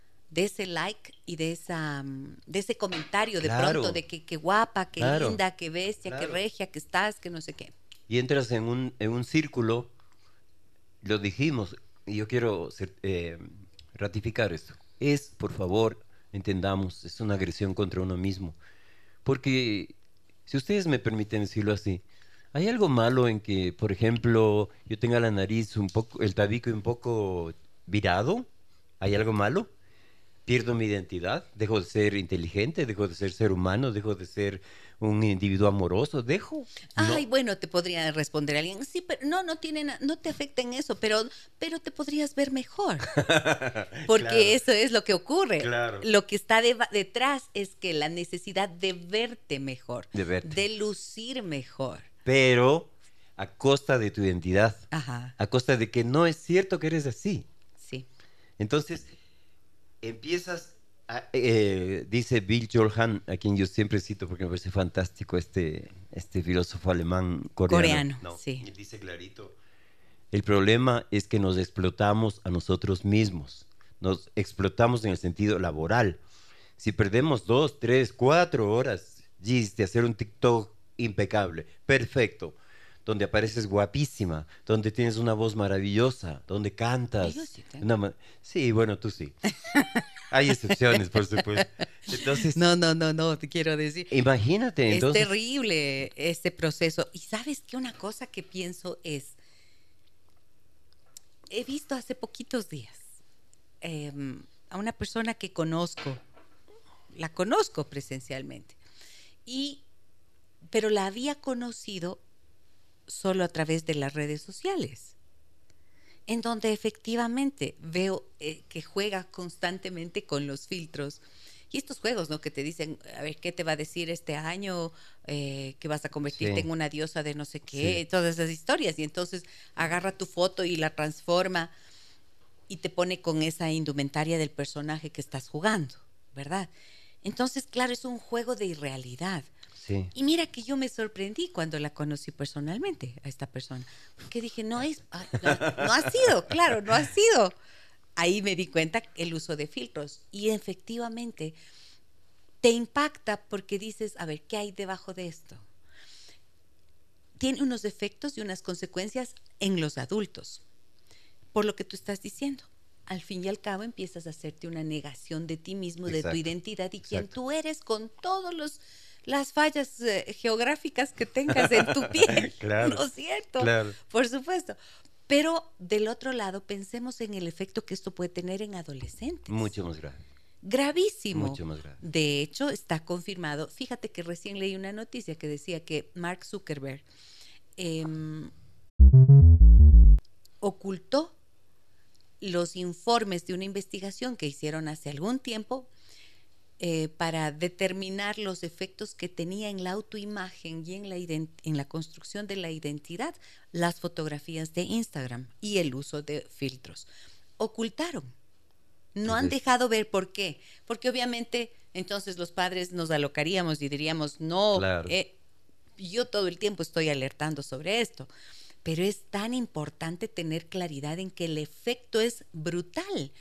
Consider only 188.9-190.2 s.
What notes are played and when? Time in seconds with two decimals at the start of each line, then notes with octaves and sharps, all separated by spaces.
188.99 C2
189.13 C3
189.28 C#3
189.41 E2
189.60 A1
189.79 D2
189.92 A1
190.04 G1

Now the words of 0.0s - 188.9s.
de ese like y de esa de ese comentario de pronto de que, guapa, que linda, que bestia, que regia, que estás, que no sé qué. Y entras en un, en un círculo, lo dijimos, y yo quiero eh, ratificar esto. Es, por favor, entendamos, es una agresión contra uno mismo. Porque, si ustedes me permiten decirlo así, ¿hay algo malo en que, por ejemplo, yo tenga la nariz un poco, el tabique un poco virado? ¿Hay algo malo? pierdo mi identidad, dejo de ser inteligente, dejo de ser ser humano, dejo de ser un individuo amoroso, dejo. Ay, bueno, te podría responder alguien, sí, pero no, no tiene, no te afecta en eso, pero, pero te podrías ver mejor, porque eso es lo que ocurre. Lo que está detrás es que la necesidad de verte mejor, de, verte. de lucir mejor. Pero a costa de tu identidad, a costa de que no es cierto que eres así. Sí. Entonces empiezas, eh, dice Bill Jorhan, a quien yo siempre cito porque me parece fantástico este, este filósofo alemán coreano. Coreano, sí. dice clarito, el problema es que nos explotamos a nosotros mismos, nos explotamos en el sentido laboral. Si perdemos dos, tres, cuatro horas, de hacer un TikTok impecable, perfecto, donde apareces guapísima, donde tienes una voz maravillosa, donde cantas. sí, bueno, tú sí. Hay excepciones, por supuesto. Entonces, no, no, no, no, te quiero decir. Imagínate. Es terrible este proceso. Y sabes que una cosa que pienso es, he visto hace poquitos días em, a una persona que conozco, la conozco presencialmente, y, pero la había conocido solo a través de las redes sociales, en donde efectivamente veo eh, que juega constantemente con los filtros. Y estos juegos, ¿no? Que te dicen, a ver, ¿qué te va a decir este año? Eh, que vas a convertirte en una diosa de no sé qué, todas esas historias. Y entonces agarra tu foto y la transforma y te pone con esa indumentaria del personaje que estás jugando, ¿verdad? Entonces, claro, es un juego de irrealidad. Y mira que yo me sorprendí cuando la conocí personalmente a esta persona, porque dije, no es, ah, no, ha sido, claro, no ha sido. Ahí me di cuenta el uso de filtros y efectivamente te impacta porque dices, a ver, ¿qué hay debajo de esto? Tiene unos efectos y unas consecuencias en los adultos, por lo que tú estás diciendo al fin y al cabo empiezas a hacerte una negación de ti mismo, de tu identidad y quién tú eres con todos los las fallas eh, geográficas que tengas en tu piel. claro, ¿No es cierto? Claro. Por supuesto. Pero del otro lado, pensemos en el efecto que esto puede tener en adolescentes. Mucho más grave. Gravísimo. Mucho más grave. De hecho, está confirmado. Fíjate que recién leí una noticia que decía que Mark Zuckerberg em,